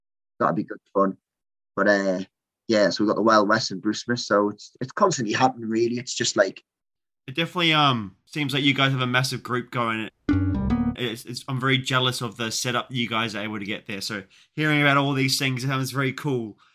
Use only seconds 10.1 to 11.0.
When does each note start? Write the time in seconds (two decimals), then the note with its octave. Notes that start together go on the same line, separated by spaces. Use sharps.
10.29 F#2 C#4 D4
10.54 D1 C2 G3
10.70 D1 A#3 B3